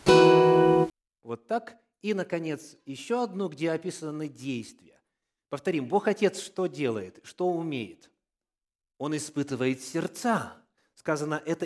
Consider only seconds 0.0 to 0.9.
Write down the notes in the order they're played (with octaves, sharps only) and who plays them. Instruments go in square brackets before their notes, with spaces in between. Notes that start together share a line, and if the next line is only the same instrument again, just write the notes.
[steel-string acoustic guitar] D#3 E3 A#3 E4 F#4 B4